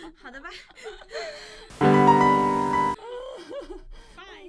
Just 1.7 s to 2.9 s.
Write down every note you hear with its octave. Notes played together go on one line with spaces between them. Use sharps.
D3 G3 B3
B5
A#5
B5
B5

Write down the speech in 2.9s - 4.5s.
拜。